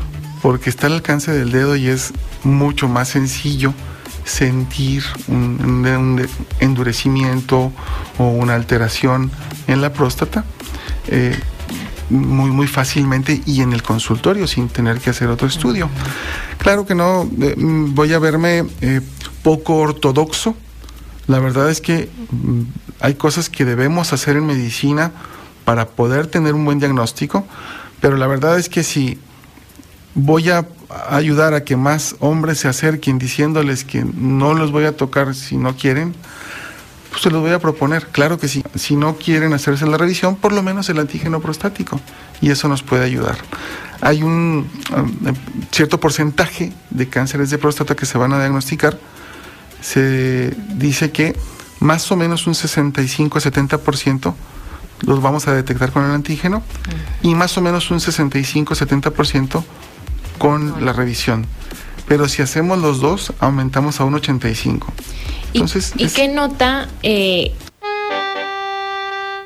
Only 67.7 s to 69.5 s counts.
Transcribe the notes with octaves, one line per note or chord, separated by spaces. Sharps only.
G#4
B3 D4 G4
B3 D4 G4
G4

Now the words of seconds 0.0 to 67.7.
porque está al alcance del dedo y es mucho más sencillo sentir un, endurecimiento o una alteración en la próstata. Eh, muy, muy fácilmente y en el consultorio sin tener que hacer otro estudio. Claro que no, eh, mm, voy a verme eh, poco ortodoxo. La verdad es que mm, hay cosas que debemos hacer en medicina para poder tener un buen diagnóstico, pero la verdad es que si voy a ayudar a que más hombres se acerquen diciéndoles que no los voy a tocar si no quieren, pues se los voy a proponer, claro que sí. Si no quieren hacerse la revisión, por lo menos el antígeno prostático. Y eso nos puede ayudar. Hay un um, cierto porcentaje de cánceres de próstata que se van a diagnosticar. Se dice que más o menos un 65-70% los vamos a detectar con el antígeno y más o menos un 65-70% con la revisión. Pero si hacemos los dos, aumentamos a 1,85. Entonces, ¿Y, qué nota, eh,